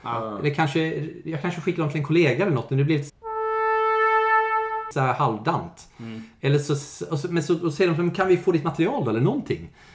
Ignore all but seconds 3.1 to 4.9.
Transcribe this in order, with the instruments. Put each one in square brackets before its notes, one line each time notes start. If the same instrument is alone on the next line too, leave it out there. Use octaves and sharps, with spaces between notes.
[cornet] A4